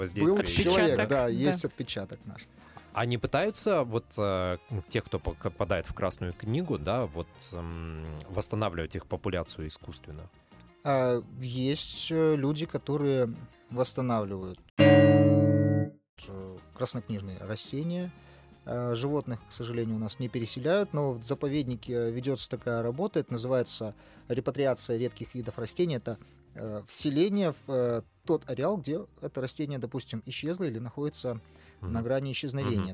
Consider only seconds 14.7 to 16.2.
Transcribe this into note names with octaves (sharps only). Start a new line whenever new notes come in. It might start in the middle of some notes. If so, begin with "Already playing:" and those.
G#2 D3 C#5